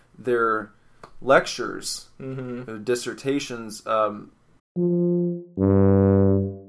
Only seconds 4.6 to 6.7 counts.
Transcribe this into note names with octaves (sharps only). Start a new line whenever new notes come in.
F3
G2